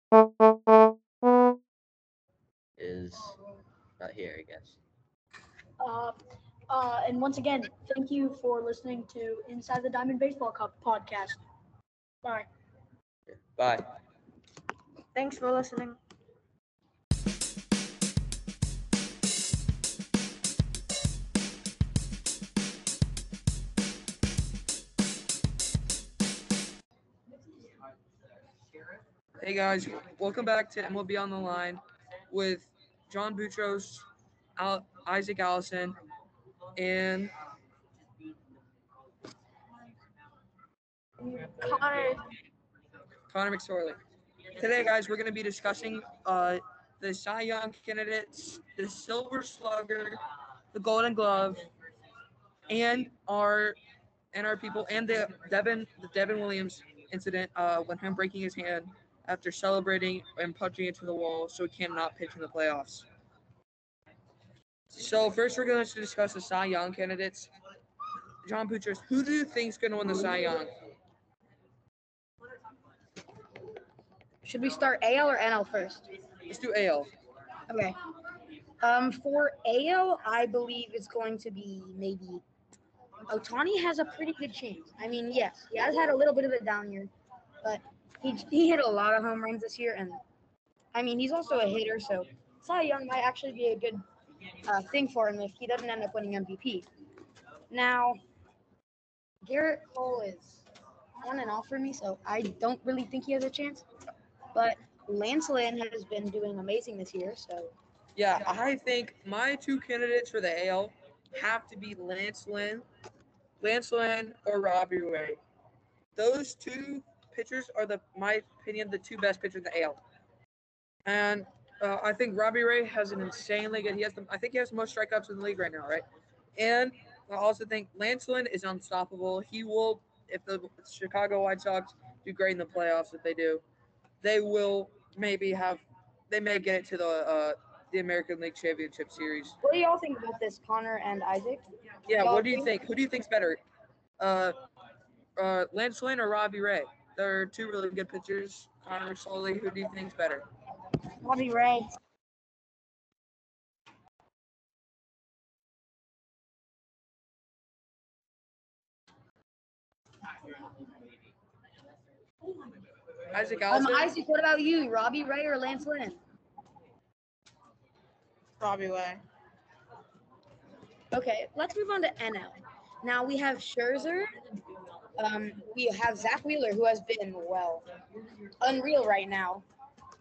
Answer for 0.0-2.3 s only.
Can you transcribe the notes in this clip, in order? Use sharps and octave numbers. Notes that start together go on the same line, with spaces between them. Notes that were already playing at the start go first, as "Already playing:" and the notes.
A3
A3
A3
B3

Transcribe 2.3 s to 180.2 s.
is not here, I guess. Uh, uh, and once again, thank you for listening to Inside the Diamond Baseball Cup podcast. Bye. Bye. Thanks for listening. Hey guys, welcome back to MLB on the Line with John Boutros, Al- Isaac Allison, and Connor. Connor McSorley. Today, guys, we're going to be discussing uh, the Cy Young candidates, the Silver Slugger, the Golden Glove, and our and our people, and the Devin the Devin Williams incident uh, when him breaking his hand after celebrating and punching into the wall, so he cannot pitch in the playoffs. So first, we're going to discuss the Cy Young candidates. John Boutros, who do you think is going to win the Cy Young? Should we start AL or NL first? Let's do AL. Okay. Um, for AL, I believe it's going to be maybe Ohtani has a pretty good chance. I mean, yes, he has had a little bit of a down year, but he he hit a lot of home runs this year, and I mean, he's also a hitter, so Cy Young might actually be a good uh, thing for him if he doesn't end up winning MVP. Now, Garrett Cole is on and off for me, so I don't really think he has a chance. But Lance Lynn has been doing amazing this year, so Yeah, I think my two candidates for the AL have to be Lance Lynn, Lance Lynn or Robbie Ray. Those two pitchers are the, my opinion, the two best pitchers in the AL. And uh, I think Robbie Ray has an insanely good. He has the, I think he has the most strikeouts in the league right now, right? And I also think Lance Lynn is unstoppable. He will, if the Chicago White Sox do great in the playoffs, if they do, they will maybe have, they may get it to the uh, the American League Championship Series. what do y'all think about this, Connor and Isaac? Yeah, what do you think? Who do you think's better? Uh, uh, Lance Lynn or Robbie Ray? They're two really good pitchers. Connor Soley, who do you think's better? Robbie Ray. Isaac Um, Isaac, what about you? Robbie Ray or Lance Lynn? Robbie Ray. Okay, let's move on to NL. Now we have Scherzer. Um, we have Zack Wheeler, who has been well, unreal right now.